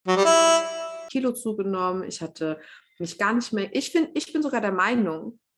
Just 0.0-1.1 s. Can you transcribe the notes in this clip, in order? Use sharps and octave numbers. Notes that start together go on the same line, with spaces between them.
F#3
G3
E4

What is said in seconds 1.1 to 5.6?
Kilo zugenommen. Ich hatte mich gar nicht mehr, ich, find, ich bin sogar der Meinung,